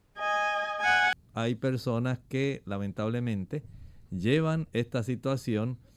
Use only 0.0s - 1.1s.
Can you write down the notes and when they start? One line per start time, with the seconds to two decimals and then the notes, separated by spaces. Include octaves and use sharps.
0.18 D#5 G#5
0.80 F#5 G#5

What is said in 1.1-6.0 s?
hay personas que lamentablemente llevan esta situación